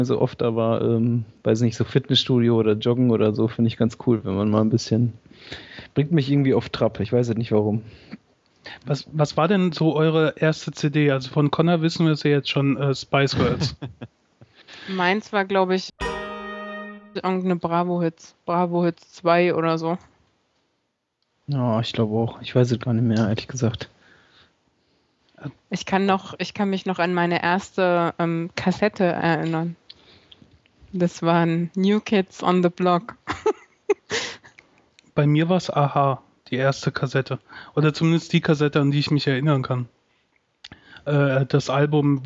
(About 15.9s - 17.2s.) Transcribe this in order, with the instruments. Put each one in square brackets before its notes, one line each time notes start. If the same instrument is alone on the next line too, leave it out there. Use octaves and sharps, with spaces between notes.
[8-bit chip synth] A1 B5 A#6 [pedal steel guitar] G#3 [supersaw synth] G4 A#4 [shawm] D#5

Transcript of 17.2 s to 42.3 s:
irgendeine Bravo-Hits. Bravo-Hits 2 oder so. Ja, ich glaube auch. Ich weiß es gar nicht mehr, ehrlich gesagt. Ich kann noch, ich kann mich noch an meine erste ähm, Kassette erinnern. Das waren New Kids on the Block. Bei mir war es Aha, die erste Kassette. Oder zumindest die Kassette, an die ich mich erinnern kann. Äh, das Album,